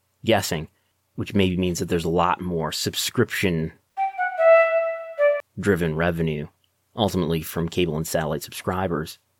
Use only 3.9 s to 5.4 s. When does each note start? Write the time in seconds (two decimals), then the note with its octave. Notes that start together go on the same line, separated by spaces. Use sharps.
3.97 G5
4.18 F#5
4.38 E5
5.18 D5